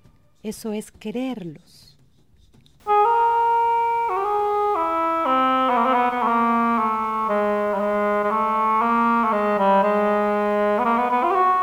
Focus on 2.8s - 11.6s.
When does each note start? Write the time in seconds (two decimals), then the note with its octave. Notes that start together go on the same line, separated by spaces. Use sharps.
2.88 G#4
3.05 A#4
4.10 F#4
4.17 G4
4.25 G#4
4.76 E4
5.26 C4
5.70 B3
5.77 A#3
5.86 C4
5.94 B3
6.11 B3
6.22 A3
6.28 A#3
6.79 A3
7.29 G#3
7.74 G3
7.80 G#3
8.24 G#3
8.31 A3
8.82 A#3
9.24 A3
9.32 G#3
9.58 G3
9.83 G#3
10.79 B3
10.85 A#3
10.98 B3
11.11 B3
11.23 F4
11.31 G4
11.35 F#4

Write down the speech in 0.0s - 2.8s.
Eso es quererlos.